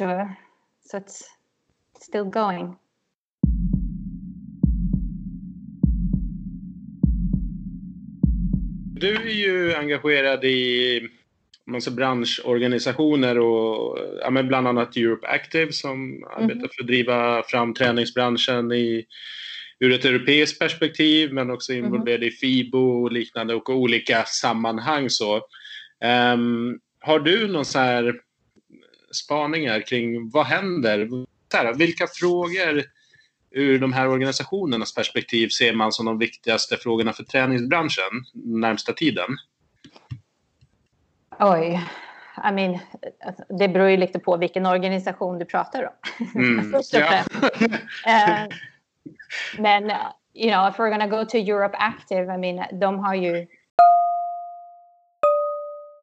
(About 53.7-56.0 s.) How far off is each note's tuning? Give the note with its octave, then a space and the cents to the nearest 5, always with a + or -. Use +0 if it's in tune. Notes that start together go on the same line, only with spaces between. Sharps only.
F5 +0 D#6 -10
D5 +0 D#6 +0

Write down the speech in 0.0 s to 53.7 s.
Så it's still going. Du är ju engagerad i massa branschorganisationer och ja, men bland annat Europe Active som mm. arbetar för att driva fram träningsbranschen i, ur ett europeiskt perspektiv men också mhm. involverad mm. i FIBO och liknande och olika sammanhang. Så. Um, har du någon så här spaningar kring vad händer? Här, vilka frågor ur de här organisationernas perspektiv ser man som de viktigaste frågorna för träningsbranschen närmsta tiden? Oj. I mean, det beror ju lite på vilken organisation du pratar om. Mm. Först och främst. uh, men, you know, if we're gonna go to Europe Active, I mean, de har ju,